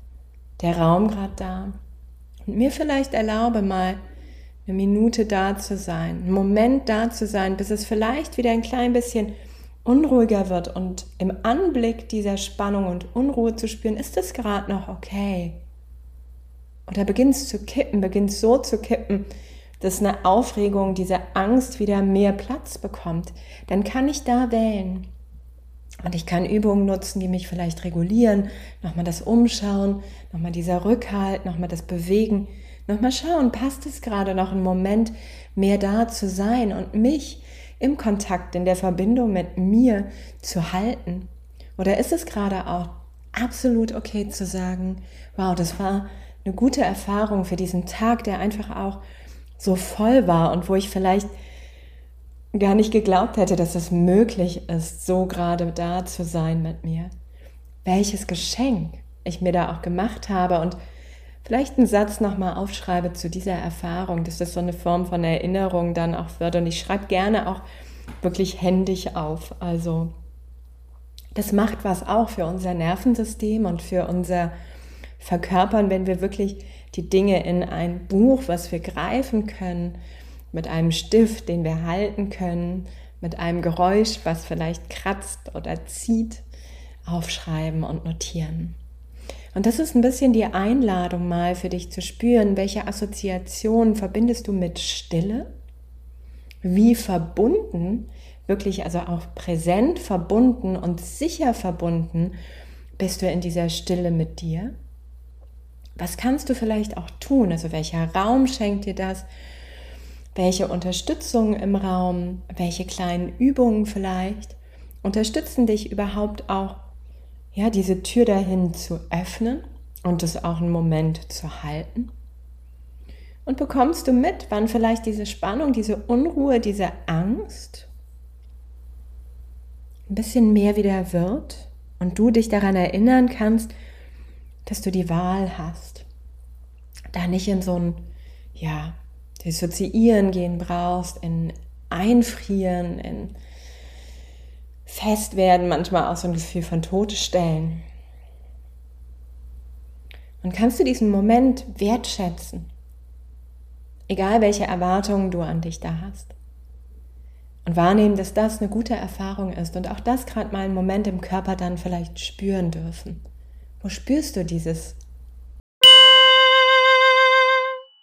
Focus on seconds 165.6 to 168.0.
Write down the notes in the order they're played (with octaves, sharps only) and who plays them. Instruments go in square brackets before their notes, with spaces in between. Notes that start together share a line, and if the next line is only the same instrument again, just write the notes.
[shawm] C5 [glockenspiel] F#7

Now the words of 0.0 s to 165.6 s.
der Raum gerade da, und mir vielleicht erlaube, mal eine Minute da zu sein, einen Moment da zu sein, bis es vielleicht wieder ein klein bisschen unruhiger wird und im Anblick dieser Spannung und Unruhe zu spüren, ist es gerade noch okay? Oder beginnt es zu kippen, beginnt so zu kippen, dass eine Aufregung, diese Angst wieder mehr Platz bekommt, dann kann ich da wählen. Und ich kann Übungen nutzen, die mich vielleicht regulieren, nochmal das Umschauen, nochmal dieser Rückhalt, nochmal das Bewegen, nochmal schauen, passt es gerade noch einen Moment mehr da zu sein und mich im Kontakt, in der Verbindung mit mir zu halten? Oder ist es gerade auch absolut okay zu sagen, wow, das war eine gute Erfahrung für diesen Tag, der einfach auch so voll war und wo ich vielleicht gar nicht geglaubt hätte, dass es möglich ist, so gerade da zu sein mit mir. Welches Geschenk ich mir da auch gemacht habe und vielleicht einen Satz nochmal aufschreibe zu dieser Erfahrung, dass das so eine Form von Erinnerung dann auch wird. Und ich schreibe gerne auch wirklich händig auf. Also das macht was auch für unser Nervensystem und für unser Verkörpern, wenn wir wirklich die Dinge in ein Buch, was wir greifen können, mit einem Stift, den wir halten können, mit einem Geräusch, was vielleicht kratzt oder zieht, aufschreiben und notieren. Und das ist ein bisschen die Einladung mal für dich zu spüren, welche Assoziationen verbindest du mit Stille? Wie verbunden, wirklich also auch präsent verbunden und sicher verbunden bist du in dieser Stille mit dir? Was kannst du vielleicht auch tun? Also welcher Raum schenkt dir das? Welche Unterstützung im Raum? Welche kleinen Übungen vielleicht unterstützen dich überhaupt auch ja, diese Tür dahin zu öffnen und es auch einen Moment zu halten. Und bekommst du mit, wann vielleicht diese Spannung, diese Unruhe, diese Angst ein bisschen mehr wieder wird und du dich daran erinnern kannst, dass du die Wahl hast. Da nicht in so ein, ja, Dissoziieren gehen brauchst, in Einfrieren, in fest werden, manchmal auch so ein Gefühl von Todesstellen. Und kannst du diesen Moment wertschätzen, egal welche Erwartungen du an dich da hast. Und wahrnehmen, dass das eine gute Erfahrung ist und auch das gerade mal einen Moment im Körper dann vielleicht spüren dürfen, Wo spürst du dieses,